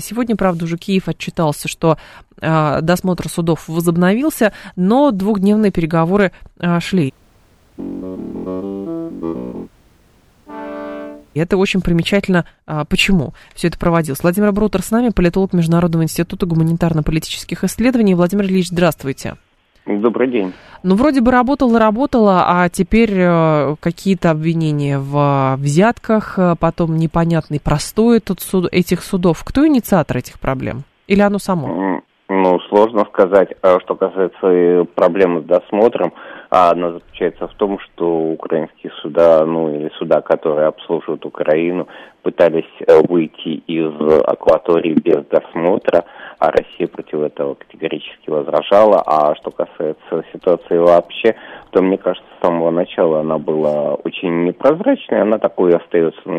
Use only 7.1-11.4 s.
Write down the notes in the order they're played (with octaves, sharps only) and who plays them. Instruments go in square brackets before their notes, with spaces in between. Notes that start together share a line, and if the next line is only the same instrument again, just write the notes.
[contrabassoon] F#1
F#2
D1
F1
F#2
G2
E3
F#1
E2
B1
F1
[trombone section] G3 A3 D4